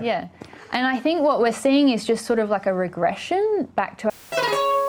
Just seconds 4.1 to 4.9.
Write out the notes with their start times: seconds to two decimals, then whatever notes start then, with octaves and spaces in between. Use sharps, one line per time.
4.32 E5
4.37 B4
4.42 A#4
4.47 G#4
4.52 C#5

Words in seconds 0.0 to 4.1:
yeah. And I think what we're seeing is just sort of like a regression back to